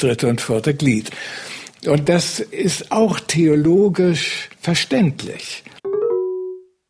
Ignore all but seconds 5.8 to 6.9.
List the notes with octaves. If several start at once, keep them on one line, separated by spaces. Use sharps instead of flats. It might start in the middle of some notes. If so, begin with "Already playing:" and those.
G4
G#4
A#4
F#4